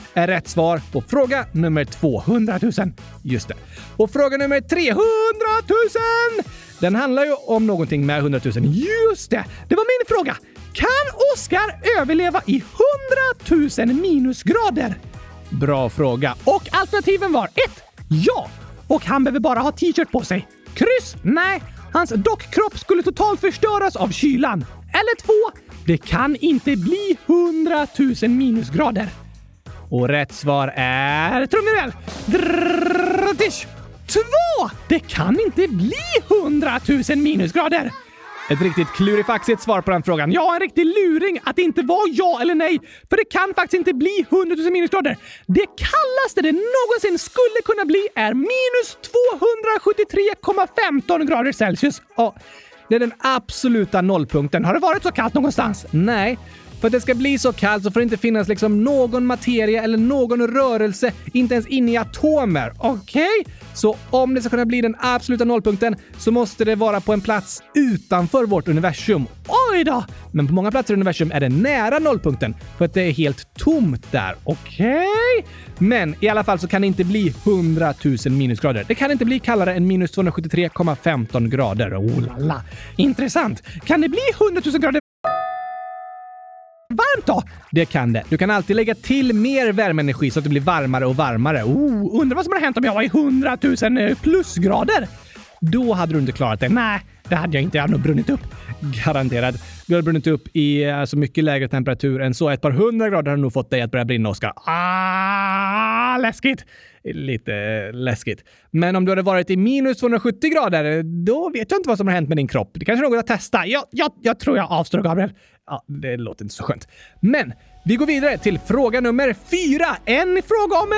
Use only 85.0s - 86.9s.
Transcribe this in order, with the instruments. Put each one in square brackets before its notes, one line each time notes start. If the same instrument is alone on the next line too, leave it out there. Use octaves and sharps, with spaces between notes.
[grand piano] E5 D#6 [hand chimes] F#5 A6